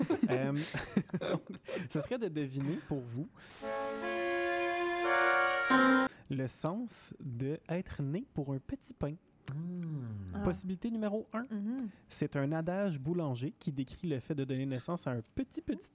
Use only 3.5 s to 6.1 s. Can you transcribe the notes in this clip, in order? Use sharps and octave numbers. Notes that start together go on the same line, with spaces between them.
A3 C#4
F4 C#5 B5
A#4 C#5 D5 F#5
C4 B4 G#5